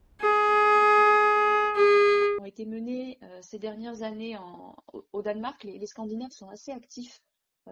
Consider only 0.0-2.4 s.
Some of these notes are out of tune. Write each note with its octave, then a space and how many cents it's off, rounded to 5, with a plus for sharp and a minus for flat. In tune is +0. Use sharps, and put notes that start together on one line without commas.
G#4 +15
G#4 -25